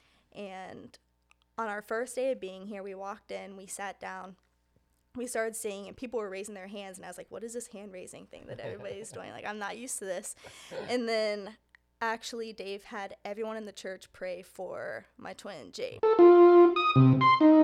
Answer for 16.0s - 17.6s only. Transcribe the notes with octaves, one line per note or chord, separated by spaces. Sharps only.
A4
F4
D#6
C3
C6
D#4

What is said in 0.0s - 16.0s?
And on our first day of being here, we walked in, we sat down we started singing and people were raising their hands and I was like, what is this hand raising thing that everybody's doing? Like I'm not used to this. And then actually Dave had everyone in the church pray for my twin Jake.